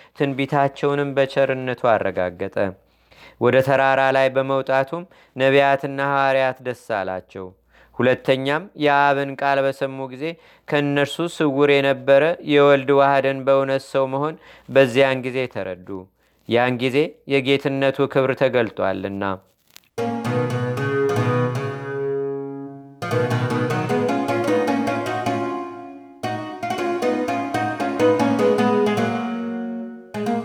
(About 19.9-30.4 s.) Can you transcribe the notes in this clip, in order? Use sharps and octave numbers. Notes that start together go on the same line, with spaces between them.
A#3 C#4
B2 D#3
B2
C#3
F3
B2 D#3
C#3
F3
B2 D#3
B2 D#3
B2 D#3
D#3 F#3
G#3 B3
C#4 F4
C#4 F4
C#4
B3 D#4
A#3 C#4
C#4 F4
D#4 F#4
C#4 F4
D#4 F#4
F4
F#4
C#4 F4
B3 D#4
C#4 F4
D#4 F#4
C#4 F4
B3 D#4
A#3 C#4
G#3 B3
G#3 B3
G#3
F#3 A#3
G#3
A#3